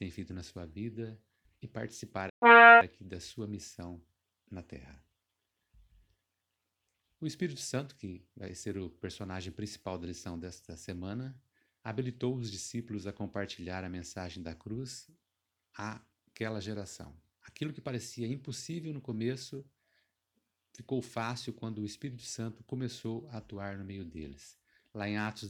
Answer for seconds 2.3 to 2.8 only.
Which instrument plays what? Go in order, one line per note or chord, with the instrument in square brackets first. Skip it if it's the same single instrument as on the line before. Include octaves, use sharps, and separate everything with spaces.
[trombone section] A#3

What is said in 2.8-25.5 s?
aqui da sua missão na Terra. O Espírito Santo, que vai ser o personagem principal da lição desta semana, habilitou os discípulos a compartilhar a mensagem da cruz àquela geração. Aquilo que parecia impossível no começo ficou fácil quando o Espírito Santo começou a atuar no meio deles. Lá em Atos